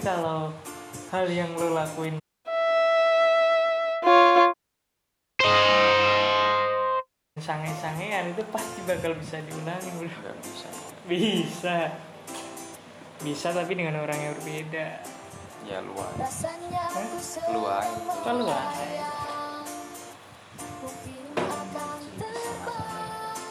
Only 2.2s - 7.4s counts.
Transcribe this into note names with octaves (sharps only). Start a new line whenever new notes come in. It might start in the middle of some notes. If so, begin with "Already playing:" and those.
E5
F4 C#5
C5 D#5